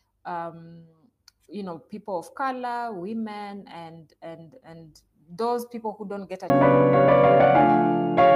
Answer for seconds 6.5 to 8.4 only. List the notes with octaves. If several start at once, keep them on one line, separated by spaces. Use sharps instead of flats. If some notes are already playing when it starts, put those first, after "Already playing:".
Already playing: C#3 F#3 B3 D4 C#5 F5
B4 D5
C#5 F5
B4 D5
C#5 F5
D5 F#5
F3 A3 D4 F5 G#5
C#5 F5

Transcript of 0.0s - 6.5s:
um, you know people of color, women and and and those people who don't get a